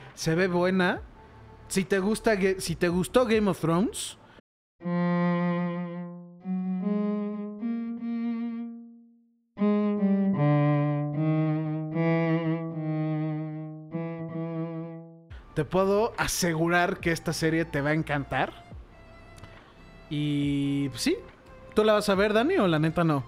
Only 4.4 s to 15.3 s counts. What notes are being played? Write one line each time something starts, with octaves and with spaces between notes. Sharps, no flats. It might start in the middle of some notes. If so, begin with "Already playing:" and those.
F3
F#3
G#3
A#3
A#3
G#3
G3
D3
D#3
E3
D#3
E3
E3